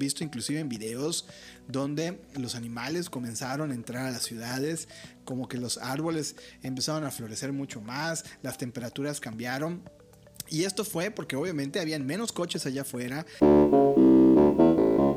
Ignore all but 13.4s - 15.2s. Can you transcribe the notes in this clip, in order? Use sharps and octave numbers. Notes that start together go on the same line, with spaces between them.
D2
C#3
C2
D2
E2
A1
C#2